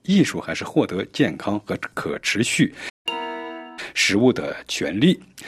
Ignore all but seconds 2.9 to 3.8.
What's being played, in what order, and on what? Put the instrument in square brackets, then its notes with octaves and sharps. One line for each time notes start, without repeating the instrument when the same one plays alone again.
[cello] B3 [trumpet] E4 [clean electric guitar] A#4 [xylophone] F7